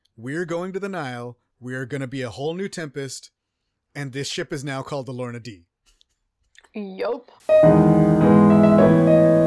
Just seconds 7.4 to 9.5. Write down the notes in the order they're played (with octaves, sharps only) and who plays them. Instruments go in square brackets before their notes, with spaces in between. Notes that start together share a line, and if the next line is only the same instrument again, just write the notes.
[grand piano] D#5
E2 D#3 G#3 F#5
G#2 E3 G#3 B3
E5
E5
A2 E3 B3 C#5
D#5